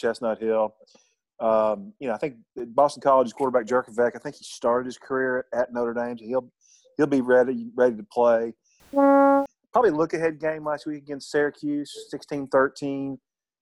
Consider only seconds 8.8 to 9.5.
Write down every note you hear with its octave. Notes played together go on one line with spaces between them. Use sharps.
C#4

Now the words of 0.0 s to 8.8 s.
Chestnut Hill. Um, you know, I think Boston College's quarterback Jurkovec, I think he started his career at Notre Dame, so he'll he'll be ready ready to play.